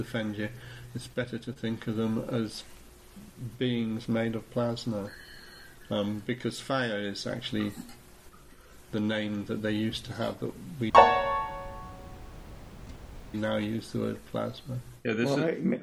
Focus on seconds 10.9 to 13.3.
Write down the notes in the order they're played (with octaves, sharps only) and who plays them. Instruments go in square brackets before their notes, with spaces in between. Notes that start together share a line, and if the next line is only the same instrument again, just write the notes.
[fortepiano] C#5 F#5 A5 A#5 C#6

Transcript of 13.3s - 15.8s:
now use the word plasma. Yeah, well, is-